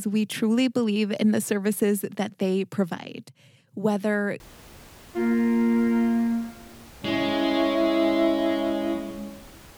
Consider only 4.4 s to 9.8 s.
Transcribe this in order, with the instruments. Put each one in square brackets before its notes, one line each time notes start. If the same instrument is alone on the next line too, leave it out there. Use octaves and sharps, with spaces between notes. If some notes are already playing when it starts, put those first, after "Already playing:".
[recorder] A#3 [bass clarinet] F4
[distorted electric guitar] G#3 [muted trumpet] C#4 [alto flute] E4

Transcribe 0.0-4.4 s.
we truly believe in the services that they provide whether